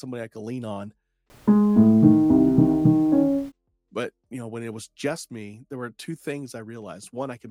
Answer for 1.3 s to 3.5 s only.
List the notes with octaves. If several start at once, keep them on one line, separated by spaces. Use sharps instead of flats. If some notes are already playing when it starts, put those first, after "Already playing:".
G#3
A2
D#3
C2
D#3
D#3
C#4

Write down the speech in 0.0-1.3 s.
somebody I could lean on.